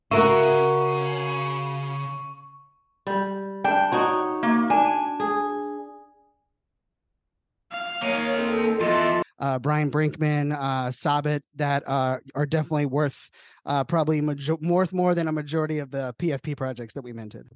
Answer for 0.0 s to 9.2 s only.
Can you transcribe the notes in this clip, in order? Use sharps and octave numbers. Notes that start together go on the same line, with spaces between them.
C#3 F#4 A#4 E5 C#6
G3
D4 G5
D#4 F#4 C#5
A#3
D4 G#5
G#4
F5
A#3 C#5 D#5
C4 A4
E2 E3 F4 A4 D#5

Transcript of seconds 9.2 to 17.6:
uh, Bryan Brinkman, uh, Sabet that uh, are definitely worth uh, probably major- worth more than a majority of the PFP projects that we minted.